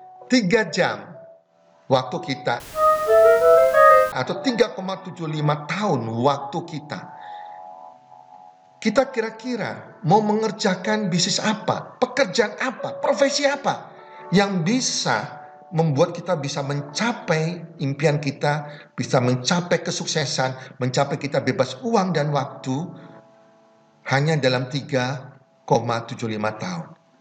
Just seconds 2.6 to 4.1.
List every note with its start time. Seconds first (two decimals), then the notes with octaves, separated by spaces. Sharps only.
2.75 D#5
3.08 A4 E5
3.24 A#4
3.41 B4 E5
3.57 C5
3.73 C#5 D#5
3.90 C5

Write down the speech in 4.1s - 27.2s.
atau 3,75 tahun waktu kita. Kita kira-kira mau mengerjakan bisnis apa, pekerjaan apa, profesi apa yang bisa membuat kita bisa mencapai impian kita, bisa mencapai kesuksesan, mencapai kita bebas uang dan waktu hanya dalam 3,75 tahun.